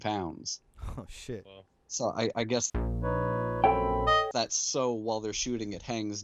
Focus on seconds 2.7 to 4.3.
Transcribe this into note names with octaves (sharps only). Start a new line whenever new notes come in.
A#1
D#4 B4 C#5
F#2 C4 A4 C#5 G5 B5
D#5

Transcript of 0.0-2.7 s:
pounds. Oh shit. So I, I guess